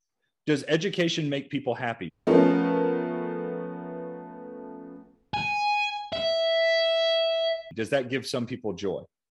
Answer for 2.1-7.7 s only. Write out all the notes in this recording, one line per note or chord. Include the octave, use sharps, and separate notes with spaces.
F3 A3 B3 C#4 A#4
G#5
E5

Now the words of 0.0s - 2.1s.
does education make people happy?